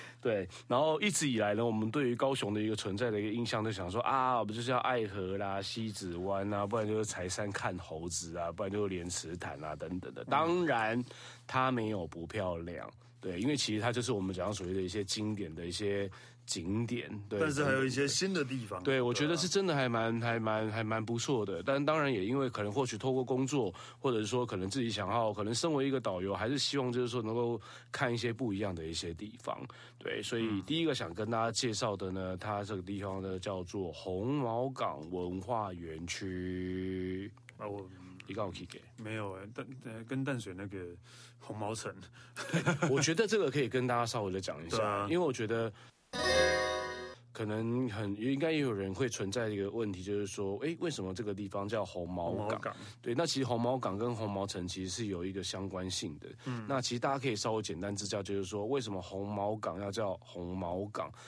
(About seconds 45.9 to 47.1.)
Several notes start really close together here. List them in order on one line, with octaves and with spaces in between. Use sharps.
B3 D#4 F#4 C5 G#4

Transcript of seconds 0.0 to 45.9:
对，然后一直以来呢，我们对于高雄的一个存在的一个印象，就想说啊，我们就是要爱河啦、西子湾啊，不然就是柴山看猴子啊，不然就是莲池潭啊等等的。当然，它没有不漂亮。对，因为其实它就是我们讲所谓的一些经典的一些景点，对。但是还有一些新的地方。对，对我觉得是真的还蛮还蛮还蛮不错的。但当然也因为可能或许透过工作，或者是说可能自己想要，可能身为一个导游，还是希望就是说能够看一些不一样的一些地方。对，所以第一个想跟大家介绍的呢，它这个地方呢叫做红毛港文化园区。啊，我你告我可以给没有哎，淡跟淡水那个红毛城，我觉得这个可以跟大家稍微的讲一下，啊、因为我觉得。